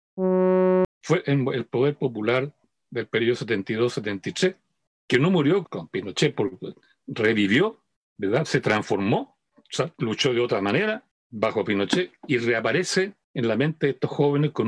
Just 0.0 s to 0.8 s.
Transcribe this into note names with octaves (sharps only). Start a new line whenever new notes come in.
F#3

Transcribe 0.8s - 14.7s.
fue el poder popular del periodo 72-73, que no murió con Pinochet, porque revivió, ¿verdad? Se transformó, luchó de otra manera bajo Pinochet y reaparece en la mente de estos jóvenes con